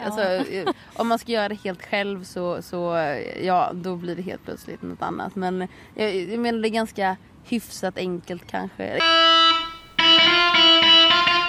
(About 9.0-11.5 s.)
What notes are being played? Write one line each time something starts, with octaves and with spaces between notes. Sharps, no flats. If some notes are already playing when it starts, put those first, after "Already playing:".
Already playing: E4
E4
E4
F4
E4
E4
F4
F4